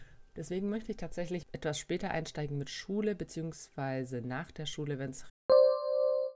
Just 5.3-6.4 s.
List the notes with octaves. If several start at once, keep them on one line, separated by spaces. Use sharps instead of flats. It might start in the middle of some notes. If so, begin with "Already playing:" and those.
C5 D5